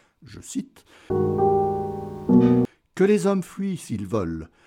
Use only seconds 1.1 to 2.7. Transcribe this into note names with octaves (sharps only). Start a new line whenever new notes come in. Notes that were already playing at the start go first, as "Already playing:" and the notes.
Already playing: G2 D#3 G#3 F#4
G4
B2 F#3 A#3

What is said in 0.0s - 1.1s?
je cite,